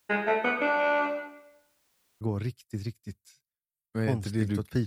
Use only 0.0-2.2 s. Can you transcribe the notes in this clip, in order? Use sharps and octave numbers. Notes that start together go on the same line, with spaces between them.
G#3
A3
B3
D4